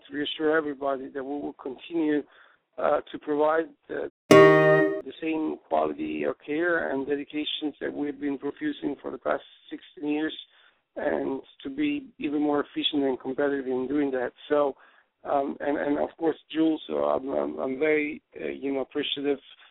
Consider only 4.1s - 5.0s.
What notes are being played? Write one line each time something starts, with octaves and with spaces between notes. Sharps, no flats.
D#3 D#4 G4 D#5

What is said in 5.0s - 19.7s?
the same quality of care and dedications that we've been profusing for the past 16 years, and to be even more efficient and competitive in doing that. So, um, and, and of course, Jules, uh, I'm, I'm, very, uh, you know, appreciative